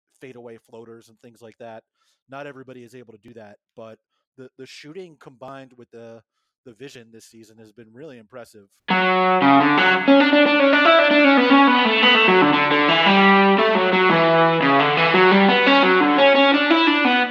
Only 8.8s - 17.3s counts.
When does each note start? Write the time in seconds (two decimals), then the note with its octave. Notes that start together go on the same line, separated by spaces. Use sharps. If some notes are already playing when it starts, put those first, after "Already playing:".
8.91 F#3
9.42 C#3
9.60 D3
9.77 F#3
10.08 C#4
10.20 D4
10.33 D4
10.46 D4
10.60 C#4
10.73 D4
10.85 E4
10.99 D4
11.11 D4
11.24 C#4
11.37 B3
11.50 C#4
11.68 B3
11.85 A3
12.03 B3
12.15 A3
12.28 F#3
12.42 D3
12.54 D3
12.71 D3
12.89 E3
13.06 G3
13.58 A3
13.75 F#3
13.93 F#3
14.10 E3
14.62 C#3
14.79 D3
14.97 E3
15.14 F#3
15.31 G3
15.49 B3
15.67 C#4
15.83 F#3
16.01 D3
16.18 C#4
16.35 C#4
16.53 D4
16.70 E4
16.87 D4
17.05 B3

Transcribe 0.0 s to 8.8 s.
fadeaway floaters and things like that. Not everybody is able to do that, but the the shooting combined with the the vision this season has been really impressive.